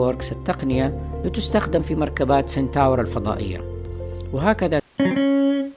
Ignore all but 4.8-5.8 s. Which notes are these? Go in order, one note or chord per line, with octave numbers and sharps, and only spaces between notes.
C#4
F#3
C4
C#4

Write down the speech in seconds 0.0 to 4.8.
Works التقنية لتستخدم في مركبات Centaur الفضائية. وهكذا